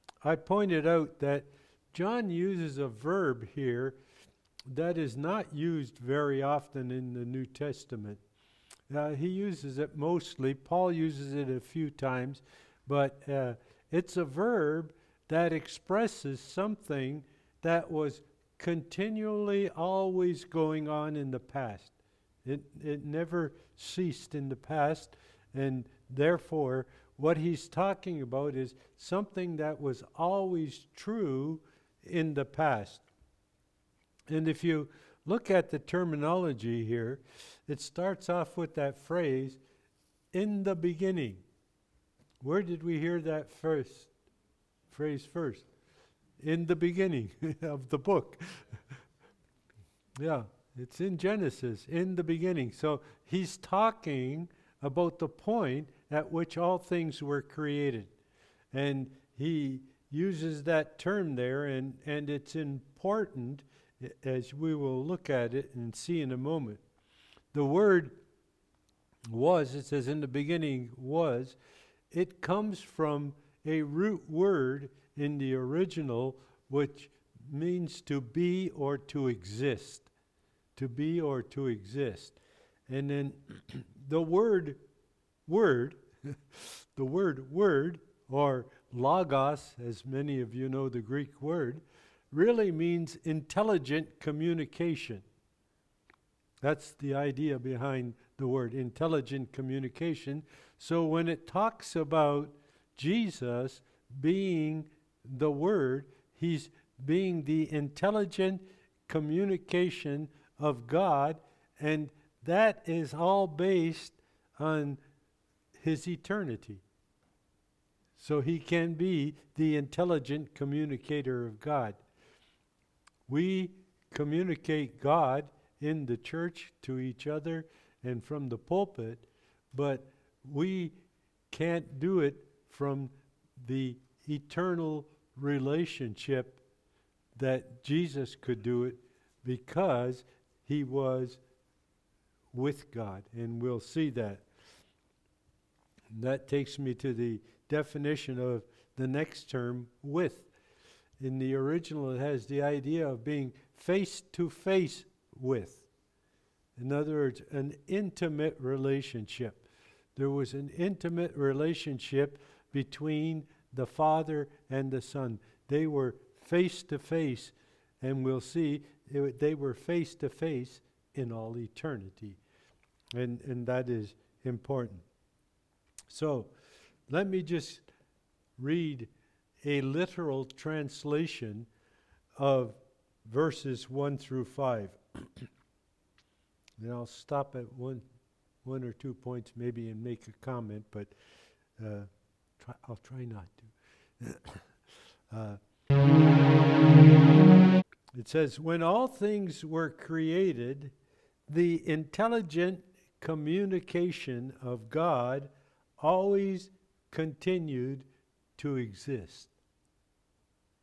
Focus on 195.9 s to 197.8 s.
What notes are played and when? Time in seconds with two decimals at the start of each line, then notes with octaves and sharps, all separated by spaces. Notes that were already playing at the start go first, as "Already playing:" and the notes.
Already playing: C#3
196.01 D#3
197.29 F#3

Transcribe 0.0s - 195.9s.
I pointed out that John uses a verb here that is not used very often in the New Testament. Uh, he uses it mostly. Paul uses it a few times, but uh, it's a verb that expresses something that was continually always going on in the past. It, it never ceased in the past, and therefore, what he's talking about is something that was always true in the past. And if you look at the terminology here, it starts off with that phrase, in the beginning. Where did we hear that first phrase first? In the beginning of the book. yeah, it's in Genesis, in the beginning. So he's talking about the point at which all things were created. And he uses that term there, and, and it's important as we will look at it and see in a moment. The word was, it says in the beginning was, it comes from a root word in the original which means to be or to exist. To be or to exist. And then the word word, the word word, or logos, as many of you know the Greek word, really means intelligent communication. That's the idea behind the word intelligent communication. So when it talks about Jesus being the Word, he's being the intelligent communication of God, and that is all based on his eternity. So he can be the intelligent communicator of God. We communicate God in the church to each other and from the pulpit, but we can't do it from the eternal relationship that Jesus could do it because he was with God. And we'll see that. And that takes me to the definition of the next term, with. In the original, it has the idea of being face to face with. In other words, an intimate relationship. There was an intimate relationship between the Father and the Son. They were face to face, and we'll see they were face to face in all eternity. And, and that is important. So, let me just read a literal translation of verses 1 through 5. and I'll stop at one, one or two points maybe and make a comment, but uh, try, I'll try not to. uh,